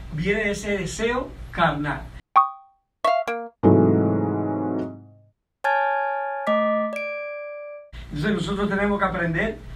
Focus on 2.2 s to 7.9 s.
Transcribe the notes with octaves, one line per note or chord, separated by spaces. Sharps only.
G5 C#6 D#6
E5 F5 C#6
A#3
G#2 C3 E3 F#3 G#3 A3
C#5 G#5 A5 F6 G#6 A6
A3 D#5 D6 B6
D5 D7